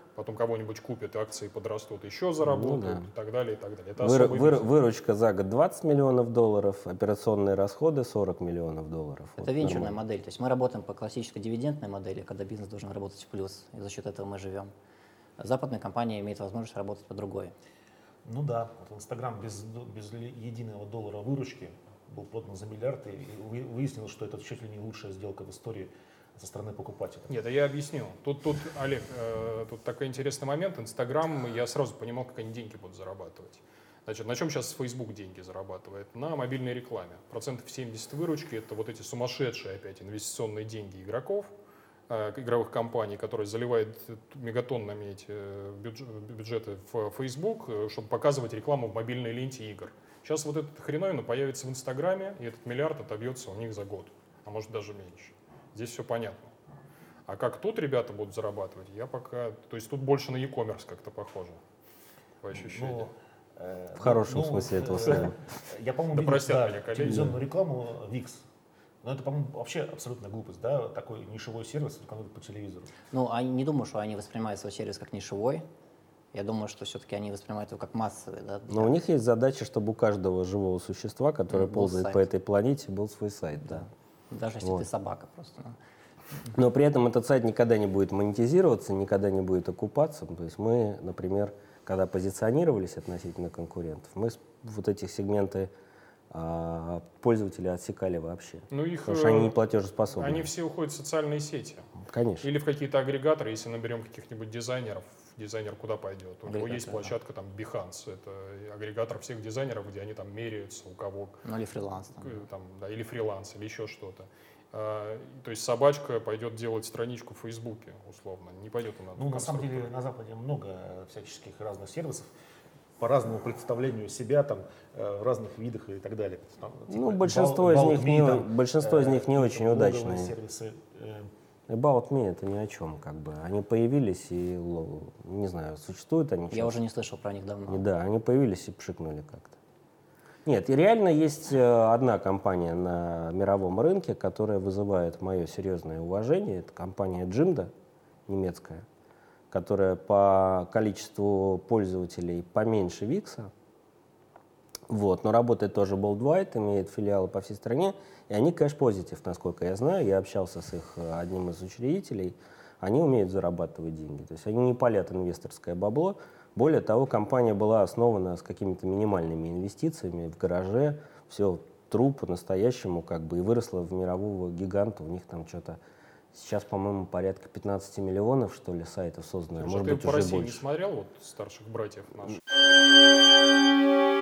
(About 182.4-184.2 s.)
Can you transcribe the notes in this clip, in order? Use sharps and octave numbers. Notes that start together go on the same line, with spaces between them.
C#4 G4 G6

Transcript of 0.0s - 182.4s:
потом кого-нибудь купят, акции подрастут, еще заработают ну, да. и так далее, и так далее. Это Выр, выр, выручка за год 20 миллионов долларов, операционные расходы 40 миллионов долларов долларов. Это вот, венчурная нормально. модель. То есть мы работаем по классической дивидендной модели, когда бизнес должен работать в плюс, и за счет этого мы живем. Западная компания имеет возможность работать по другой. Ну да, вот Инстаграм без, без единого доллара выручки был продан за миллиард, и выяснилось, что это чуть ли не лучшая сделка в истории со стороны покупателя. Нет, я объясню. Тут, тут Олег, э, тут такой интересный момент. Инстаграм, я сразу понимал, как они деньги будут зарабатывать. Значит, на чем сейчас Facebook деньги зарабатывает? На мобильной рекламе. Процентов 70 выручки– это вот эти сумасшедшие опять инвестиционные деньги игроков, э, игровых компаний, которые заливают мегатоннами эти э, бюджеты в Facebook, э, чтобы показывать рекламу в мобильной ленте игр. Сейчас вот этот хреновина появится в Инстаграме, и этот миллиард отобьется у них за год, а может даже меньше. Здесь все понятно. А как тут ребята будут зарабатывать, я пока... То есть тут больше на e-commerce как-то похоже, по ощущениям. Но в хорошем ну, смысле этого слова. Я, по-моему, да видел да, телевизионную рекламу VIX. Но это, по-моему, вообще абсолютная глупость, да, такой нишевой сервис рекламируют по телевизору. Ну, а не думаю, что они воспринимают свой сервис как нишевой. Я думаю, что все-таки они воспринимают его как массовый. Да, для... Но у них есть задача, чтобы у каждого живого существа, которое был ползает сайт. по этой планете, был свой сайт. Да. Даже если вот. ты собака просто. Но при этом этот сайт никогда не будет монетизироваться, никогда не будет окупаться. То есть мы, например, когда позиционировались относительно конкурентов, мы вот эти сегменты а, пользователи отсекали вообще. Ну, их, потому что они не платежеспособны. Они все уходят в социальные сети. Конечно. Или в какие-то агрегаторы, если наберем каких-нибудь дизайнеров, дизайнер куда пойдет? У него есть площадка там Behance, это агрегатор всех дизайнеров, где они там меряются, у кого... Ну или фриланс. Там. Там, да, или фриланс, или еще что-то. А, то есть собачка пойдет делать страничку в Фейсбуке, условно, не пойдет она. Ну, на самом деле, на Западе много всяческих разных сервисов, по разному представлению себя, там, э, в разных видах и так далее. Там, типа, ну, большинство, из, них не, там, большинство из них не э, очень удачные. Сервисы, э. About Me это ни о чем, как бы. Они появились и, не знаю, существуют они Я уже не слышал про них давно. И, да, они появились и пшикнули как-то. Нет, и реально есть одна компания на мировом рынке, которая вызывает мое серьезное уважение. Это компания Jimdo, немецкая, которая по количеству пользователей поменьше Викса. Вот, но работает тоже Boldwhite, имеет филиалы по всей стране, и они кэш-позитив, насколько я знаю. Я общался с их э, одним из учредителей. Они умеют зарабатывать деньги. То есть они не палят инвесторское бабло, более того, компания была основана с какими-то минимальными инвестициями в гараже, все тру по-настоящему как бы и выросла в мирового гиганта. У них там что-то сейчас, по-моему, порядка 15 миллионов, что ли, сайтов создано. Слушай, Может ты быть, по уже России больше. не смотрел вот старших братьев наших?